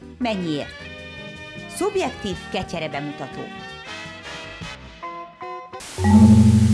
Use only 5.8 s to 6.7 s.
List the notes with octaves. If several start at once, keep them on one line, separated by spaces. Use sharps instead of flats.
F#2
G#3
A3
A#2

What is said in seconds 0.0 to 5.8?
mennyiért? Szubjektív kecsere bemutató.